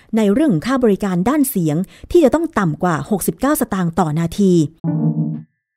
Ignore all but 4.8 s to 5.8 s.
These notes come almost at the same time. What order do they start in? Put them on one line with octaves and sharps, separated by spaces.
E3 D4 D#3 A3 A#3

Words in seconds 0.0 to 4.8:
ในเรื่องของค่าบริการด้านเสียง ที่จะต้องต่ำกว่า 69 สตางค์ต่อนาที